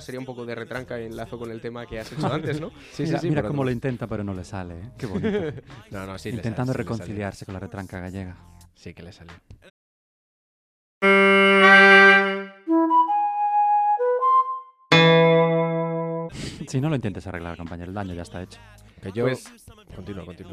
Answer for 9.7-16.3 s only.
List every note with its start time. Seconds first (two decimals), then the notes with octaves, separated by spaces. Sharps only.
11.03 G3
11.62 G4
12.68 E4
12.89 B5
13.08 G#5
13.99 B4
14.21 C6
14.92 E3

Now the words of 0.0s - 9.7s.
Sería un poco de retranca y enlazo con el tema que has hecho antes, ¿no? mira mira cómo lo intenta, pero no le sale. ¿eh? Qué bonito. No, sí Intentando sale, sí reconciliarse con la retranca gallega. Sí que le sale.